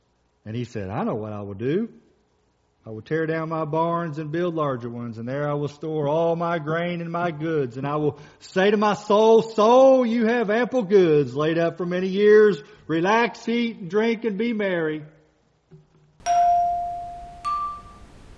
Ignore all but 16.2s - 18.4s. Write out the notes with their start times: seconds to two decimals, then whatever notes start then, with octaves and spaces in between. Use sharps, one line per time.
16.26 F5
17.45 D6